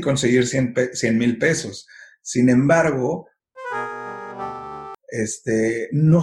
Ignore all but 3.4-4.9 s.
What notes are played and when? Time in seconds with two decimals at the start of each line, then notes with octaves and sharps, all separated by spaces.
3.57 C5
3.65 B4
3.71 B2 G#4 A#4
3.89 B2
4.05 G3
4.21 B2
4.38 D2 G4 A4
4.54 D2
4.71 D3